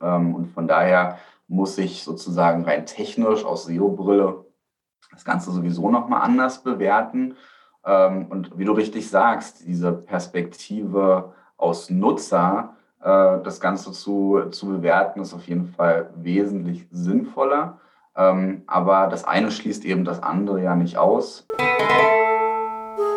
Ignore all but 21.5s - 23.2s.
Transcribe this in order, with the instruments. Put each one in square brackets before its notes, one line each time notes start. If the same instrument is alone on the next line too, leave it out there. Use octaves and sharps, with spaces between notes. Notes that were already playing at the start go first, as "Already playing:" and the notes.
Already playing: [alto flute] A4
[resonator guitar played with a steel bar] B3
G#3
B3
A3
[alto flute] G#4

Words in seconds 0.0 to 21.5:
Ähm, und von daher muss ich sozusagen rein technisch aus SEO-Brille das Ganze sowieso nochmal anders bewerten. Ähm, und wie du richtig sagst, diese Perspektive aus Nutzer, äh, das Ganze zu, zu bewerten, ist auf jeden Fall wesentlich sinnvoller. Ähm, aber das eine schließt eben das andere ja nicht aus.